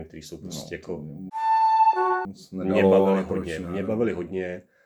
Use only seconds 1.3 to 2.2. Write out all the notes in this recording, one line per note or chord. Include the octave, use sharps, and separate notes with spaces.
A5
F#4